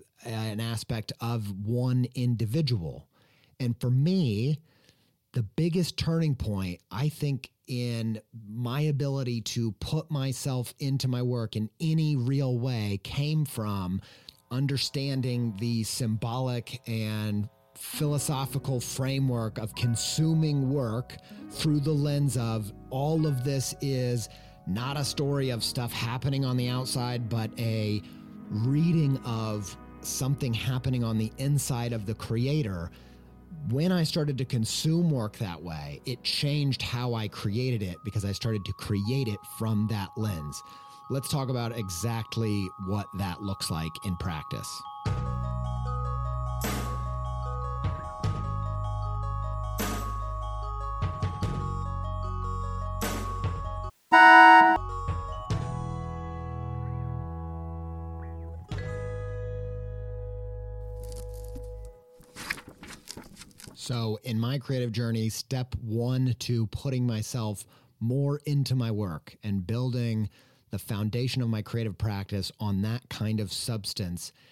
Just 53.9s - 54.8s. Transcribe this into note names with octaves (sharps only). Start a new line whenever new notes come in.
E4 F#5 A#5